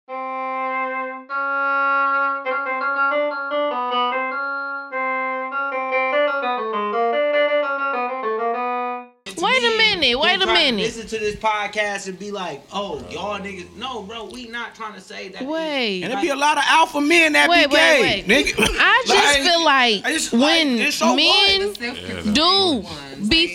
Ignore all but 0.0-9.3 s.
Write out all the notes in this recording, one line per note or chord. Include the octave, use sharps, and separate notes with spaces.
C4
C#4
C4
C#4
C4
C#4
C#4
D4
C#4
D4
B3
B3
C4
C#4
C4
C#4
C4
C4
D4
C#4
B3
A3
G#3
A#3
D4
D4
D4
C#4
C#4
B3
C4
A3
A#3
B3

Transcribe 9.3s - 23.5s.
Wait a minute, wait a minute. Listen to this podcast and be like, "Oh, y'all niggas." No, bro, we not trying to say that. Wait. And there be a lot of alpha men that Wait, be gay, wait. nigga. I just feel like it's like, when it's so men Self-control do ones, be they-